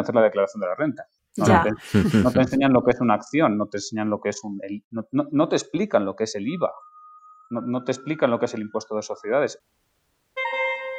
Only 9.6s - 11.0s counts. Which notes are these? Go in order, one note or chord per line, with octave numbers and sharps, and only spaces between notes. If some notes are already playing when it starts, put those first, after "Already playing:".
C5
A#5
C5